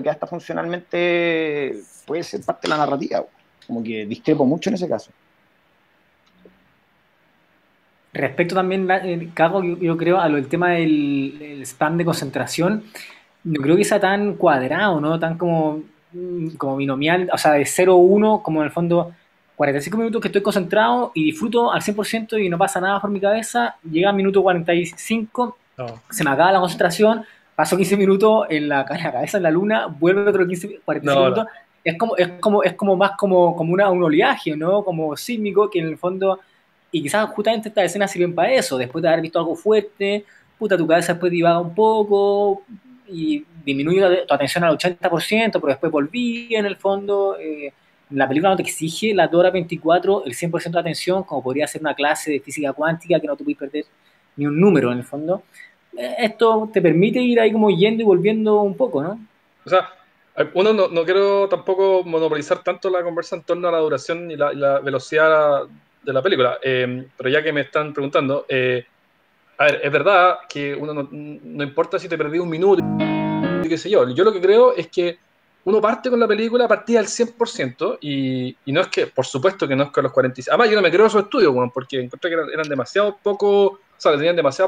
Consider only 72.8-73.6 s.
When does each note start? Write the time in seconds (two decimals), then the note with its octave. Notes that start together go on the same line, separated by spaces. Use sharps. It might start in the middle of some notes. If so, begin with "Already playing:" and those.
Already playing: G#2 D#3
73.00 D#4
73.43 F3 C#4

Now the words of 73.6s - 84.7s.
y qué sé yo, yo lo que creo es que uno parte con la película partida al 100% y, y no es que, por supuesto que no es con los 45, además yo no me creo esos estudios, bueno, porque encontré que eran, demasiado poco, o sea, le tenían demasiada